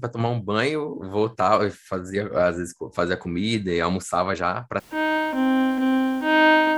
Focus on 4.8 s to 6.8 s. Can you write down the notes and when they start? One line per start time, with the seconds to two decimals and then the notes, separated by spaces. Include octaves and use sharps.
4.92 D#4
5.35 C4
5.79 C4
6.23 D#4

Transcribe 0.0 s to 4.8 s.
para tomar um banho, voltava, fazia às vezes fazia comida e almoçava já para